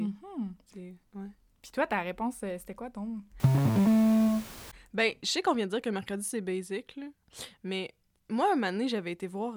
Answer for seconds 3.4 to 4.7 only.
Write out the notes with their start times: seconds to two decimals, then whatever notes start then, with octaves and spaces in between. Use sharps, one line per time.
3.44 C3
3.55 C#3
3.65 A2
3.76 G3
3.86 A3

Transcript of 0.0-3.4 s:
Mhm. c'est- ouais. Puis toi, ta réponse, euh, c'était quoi ton...